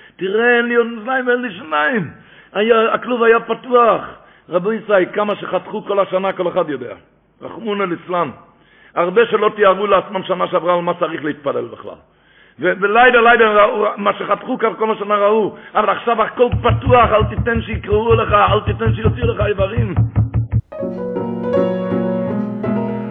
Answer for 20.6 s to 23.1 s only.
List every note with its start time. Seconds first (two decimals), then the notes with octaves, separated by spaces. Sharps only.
20.72 D#5
20.79 A#2 F#3 C#5
20.98 B4
21.16 A#2 F#3 A#4
21.43 B4
21.53 A#2 F#3 C#5
21.90 A#2 F#3
22.26 B2 G#3
22.63 B2 G#3 E5
22.76 A#4
22.88 A#4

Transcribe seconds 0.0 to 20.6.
תראה, אין לי אוזניים ואין לי שיניים. הכלוב היה פתוח. רבו ישראל, כמה שחתכו כל השנה, כל אחד יודע. רחמון אל אצלן. הרבה שלא תיארו לעצמם שנה שעברה על מה צריך להתפלל בכלל. לילה ראו, מה שחתכו כאן כל השנה ראו, אבל עכשיו הכל פתוח, אל תיתן שיקראו לך, אל תיתן שיוציאו לך איברים.